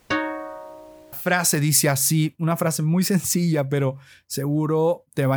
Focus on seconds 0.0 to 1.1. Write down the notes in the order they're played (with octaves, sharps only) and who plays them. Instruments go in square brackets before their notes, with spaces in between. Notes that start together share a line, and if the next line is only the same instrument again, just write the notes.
[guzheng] D#4 F#4 C#5